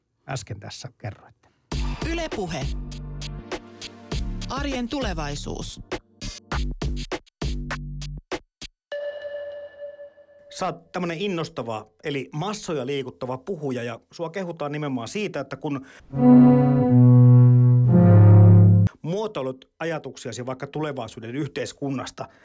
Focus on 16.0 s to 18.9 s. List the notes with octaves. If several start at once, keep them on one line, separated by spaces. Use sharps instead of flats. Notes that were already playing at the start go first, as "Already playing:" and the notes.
C#3 B3
B2
G#2 F3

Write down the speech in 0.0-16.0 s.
äsken tässä kerroitte. Ylepuhe. Arjen tulevaisuus. Sä oot tämmöinen innostava, eli massoja liikuttava puhuja ja sua kehutaan nimenomaan siitä, että kun